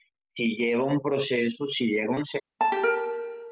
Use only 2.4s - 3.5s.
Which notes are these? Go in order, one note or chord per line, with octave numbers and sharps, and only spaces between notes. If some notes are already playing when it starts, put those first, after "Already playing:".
A5
G4
A#4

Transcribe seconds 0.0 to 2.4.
si lleva un proceso, si lleva un,